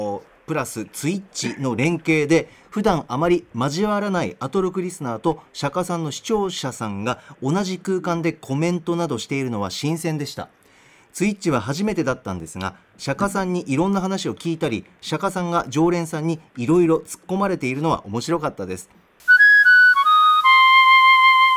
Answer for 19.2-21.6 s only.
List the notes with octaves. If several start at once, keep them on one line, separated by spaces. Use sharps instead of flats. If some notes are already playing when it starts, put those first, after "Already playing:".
F#6
G#6
F#6
C#6
D#6
C6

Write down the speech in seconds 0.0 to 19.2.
プラスツイッチの連携で普段あまり交わらないアトロクリスナーと釈迦さんの視聴者さんが同じ空間でコメントなどしているのは新鮮でした。ツイッチは初めてだったんですが釈迦さんにいろんな話を聞いたり釈迦さんが常連さんにいろいろ突っ込まれているのは面白かったです。